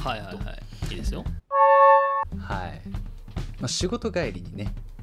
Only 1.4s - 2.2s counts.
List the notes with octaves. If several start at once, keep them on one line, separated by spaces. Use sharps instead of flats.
C#5 A5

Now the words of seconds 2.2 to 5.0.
はい、まあ、仕事帰りにね。